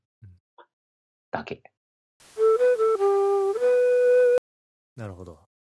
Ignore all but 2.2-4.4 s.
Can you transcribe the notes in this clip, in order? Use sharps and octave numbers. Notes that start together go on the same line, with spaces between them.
A4
B4
A4
G4
A4
B4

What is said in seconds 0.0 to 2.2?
うん。だけ。